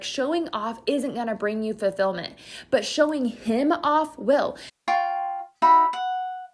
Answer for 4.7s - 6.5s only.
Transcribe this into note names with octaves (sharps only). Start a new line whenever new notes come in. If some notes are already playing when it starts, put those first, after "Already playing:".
F4 G5 C6 C#6
D#4 F#4 E5 B5
F#5